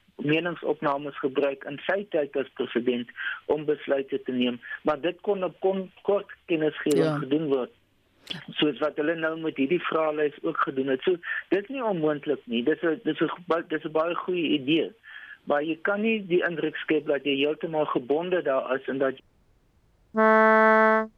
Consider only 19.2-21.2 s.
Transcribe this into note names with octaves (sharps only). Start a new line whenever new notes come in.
A3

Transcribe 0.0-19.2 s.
meningsopnames gebruik in sy tyd as president om besluite te neem, maar dit kon op kon kort kennisgewing ja. gedoen word soos wat hulle nou met hierdie vraelys ook gedoen het. So dit is nie onmoontlik nie. Dis 'n dis 'n dis 'n baie goeie idee. Maar jy kan nie die indruk skep dat jy heeltemal gebonde daar is en dat